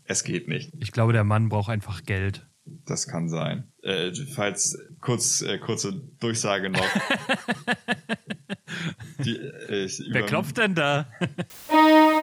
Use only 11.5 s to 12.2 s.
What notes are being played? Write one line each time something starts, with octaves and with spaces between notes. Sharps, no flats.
D#4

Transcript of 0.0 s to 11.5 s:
Es geht nicht. Ich glaube, der Mann braucht einfach Geld. Das kann sein. Äh, falls kurz äh, kurze Durchsage noch. die, äh, Wer klopft denn da?